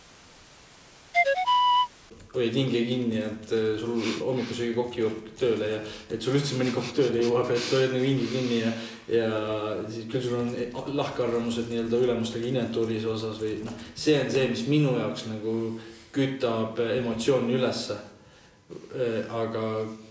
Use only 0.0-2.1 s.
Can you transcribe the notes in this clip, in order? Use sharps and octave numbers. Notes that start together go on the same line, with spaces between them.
F5
C#5
F#5
B5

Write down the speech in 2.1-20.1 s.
hoiad hinge kinni, et äh, sul hommikusöögikokk jõuab tööle ja et sul üldse mõni kokk tööle jõuab, et hoiad nagu hinge kinni ja, ja siis küll sul on lahkarvamused nii-öelda ülemustega inventuuris osas või noh, see on see, mis minu jaoks nagu kütab emotsiooni ülesse. Äh, aga